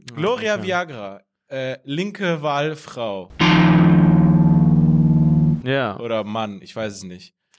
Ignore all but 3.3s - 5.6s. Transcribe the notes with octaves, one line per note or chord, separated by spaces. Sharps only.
D#2 F3 D#4 C6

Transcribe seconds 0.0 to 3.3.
Gloria Ah, okay. Viagra. Äh, linke Wahlfrau.